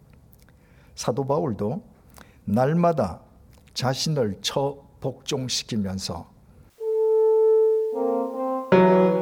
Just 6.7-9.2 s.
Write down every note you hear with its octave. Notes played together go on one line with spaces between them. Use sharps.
A4
A#3 C4
C4
E3 F#3